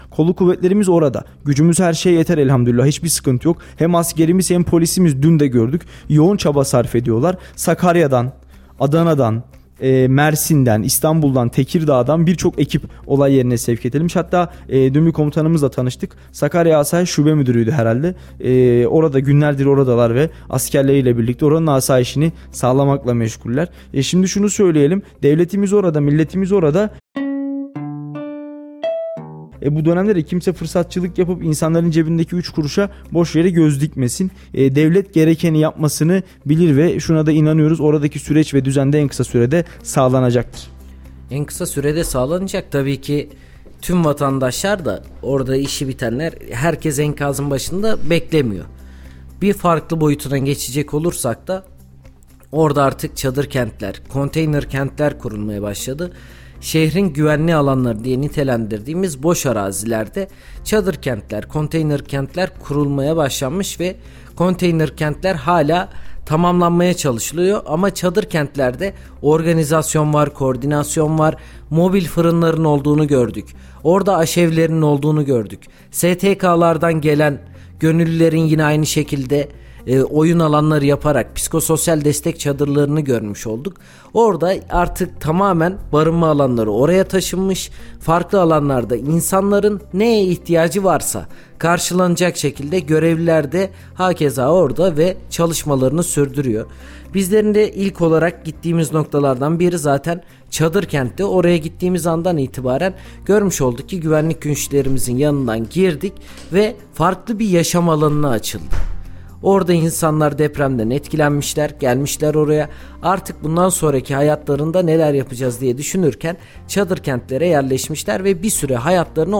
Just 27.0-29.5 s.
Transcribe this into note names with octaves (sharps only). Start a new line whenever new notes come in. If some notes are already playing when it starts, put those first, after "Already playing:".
C#4
D3
D4
E5
D#2